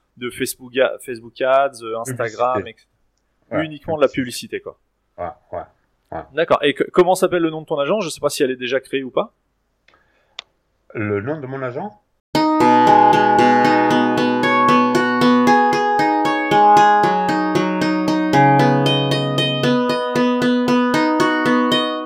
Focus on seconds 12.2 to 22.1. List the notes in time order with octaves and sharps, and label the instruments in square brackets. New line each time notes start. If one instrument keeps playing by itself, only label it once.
[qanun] D#4
B2
G#3
G#3
B2
D#4
B3
B3
C#5
B3
F#4
B3
G#4
G#4
D#4
C#5
G#3
G#4
F#3
D#4
F#3
D#4
D#4
C#3
B3
D#5
D#5
D#5
B3
D#5
B3
B3
B3
D#4
F#4
B3
D#5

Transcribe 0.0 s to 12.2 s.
de Facebook, Facebook Ads, euh, Instagram, etc. Ouais, uniquement de la publicité, quoi. Ouais, ouais. D'accord. Et que- comment s'appelle le nom de ton agent? Je sais pas si elle est déjà créée ou pas. Le nom de mon agent?